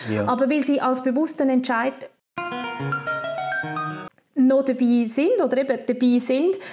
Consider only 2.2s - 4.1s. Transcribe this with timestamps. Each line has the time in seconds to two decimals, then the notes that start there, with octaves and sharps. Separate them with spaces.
2.38 F4
2.52 B3
2.64 A#4
2.80 C#3
2.92 F6
3.07 D#5
3.24 E5
3.38 F#5
3.52 G6
3.63 D#3
3.76 D#6
3.90 F#3